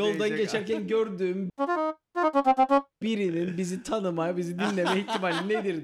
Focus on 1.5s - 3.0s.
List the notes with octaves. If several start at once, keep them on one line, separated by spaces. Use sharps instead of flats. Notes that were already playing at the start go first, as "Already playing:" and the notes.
C#4
F4
D#4
F4
D#4
C#4
C4
C4
C#4